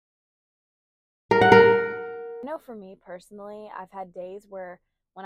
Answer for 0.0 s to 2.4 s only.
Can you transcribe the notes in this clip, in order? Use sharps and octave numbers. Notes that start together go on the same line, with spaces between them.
A#4
F#5
A#4